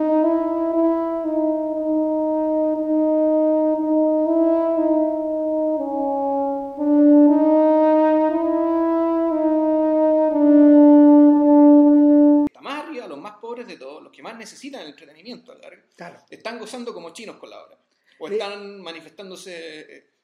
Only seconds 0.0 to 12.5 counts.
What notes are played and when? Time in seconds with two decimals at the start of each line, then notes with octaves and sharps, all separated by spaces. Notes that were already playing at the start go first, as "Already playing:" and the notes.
Already playing: D#4
0.23 E4
0.74 E4
1.25 D#4
1.75 D#4
2.76 D#4
3.77 D#4
4.26 E4
4.78 D#4
5.78 C#4
6.79 D4
7.29 D#4
8.31 E4
9.31 D#4
10.32 D4
11.33 D4
11.83 D4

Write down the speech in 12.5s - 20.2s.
está más arriba, los más pobres de todos, los que más necesitan el entretenimiento, claro. están gozando como chinos con la obra. O están manifestándose eh,